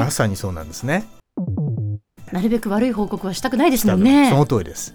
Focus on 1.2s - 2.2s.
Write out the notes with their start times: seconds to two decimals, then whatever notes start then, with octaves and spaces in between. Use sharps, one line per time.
1.37 F3
1.47 F#2
1.57 D3
1.67 A2
1.77 G#2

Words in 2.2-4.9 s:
なるべく悪い報告はしたくないですもんね。その通りです。